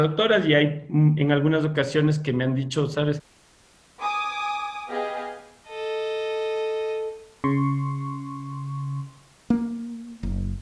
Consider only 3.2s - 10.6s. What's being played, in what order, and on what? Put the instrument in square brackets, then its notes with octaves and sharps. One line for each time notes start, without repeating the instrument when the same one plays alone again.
[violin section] G#5 D6 D#6
B3 G4 G#4 D#5 F5
[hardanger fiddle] A4 D#5
[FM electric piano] C#3 C6 C#6
[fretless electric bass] A#3
F#1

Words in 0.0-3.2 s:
doctoras y hay en algunas ocasiones que me han dicho, sabes